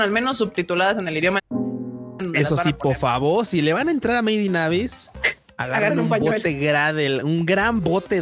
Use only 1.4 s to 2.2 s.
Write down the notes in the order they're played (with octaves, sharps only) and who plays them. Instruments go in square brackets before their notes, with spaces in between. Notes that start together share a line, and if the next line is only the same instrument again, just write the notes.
[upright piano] B2 G#3 C4